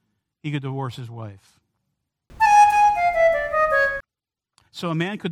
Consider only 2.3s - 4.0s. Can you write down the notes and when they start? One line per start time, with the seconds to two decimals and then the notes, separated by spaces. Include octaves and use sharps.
2.40 A5
2.46 G#5
2.71 G#5
2.96 F5
3.14 E5
3.33 D5
3.51 D#5
3.71 C#5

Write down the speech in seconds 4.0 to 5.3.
So a man could